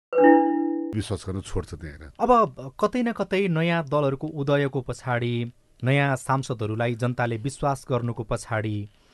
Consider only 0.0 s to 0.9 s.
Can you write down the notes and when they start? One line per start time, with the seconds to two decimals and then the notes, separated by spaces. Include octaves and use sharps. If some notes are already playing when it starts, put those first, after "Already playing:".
0.13 B4
0.18 D4
0.24 E4